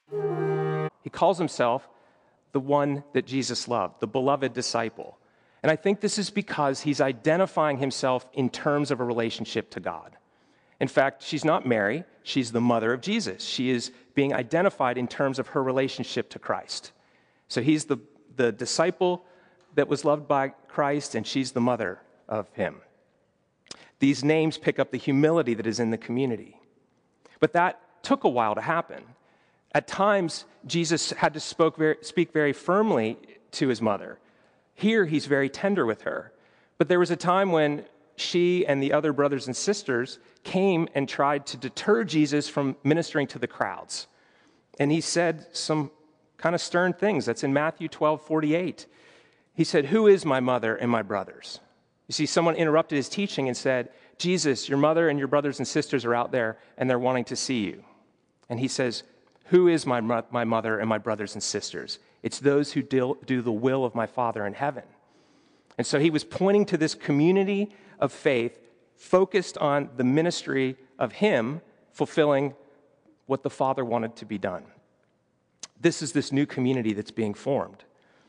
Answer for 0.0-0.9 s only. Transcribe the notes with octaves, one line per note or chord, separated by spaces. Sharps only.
D#3 G#4
G4
F4
G4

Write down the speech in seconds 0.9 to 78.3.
He calls himself the one that Jesus loved, the beloved disciple. And I think this is because he's identifying himself in terms of a relationship to God. In fact, she's not Mary, she's the mother of Jesus. She is being identified in terms of her relationship to Christ. So he's the, the disciple that was loved by Christ, and she's the mother of him. These names pick up the humility that is in the community. But that took a while to happen. At times, Jesus had to very, speak very firmly to his mother. Here, he's very tender with her. But there was a time when she and the other brothers and sisters came and tried to deter Jesus from ministering to the crowds. And he said some kind of stern things. That's in Matthew 12 48. He said, Who is my mother and my brothers? You see, someone interrupted his teaching and said, Jesus, your mother and your brothers and sisters are out there and they're wanting to see you. And he says, Who is my, my mother and my brothers and sisters? It's those who do the will of my Father in heaven. And so he was pointing to this community of faith focused on the ministry of him fulfilling what the Father wanted to be done. This is this new community that's being formed.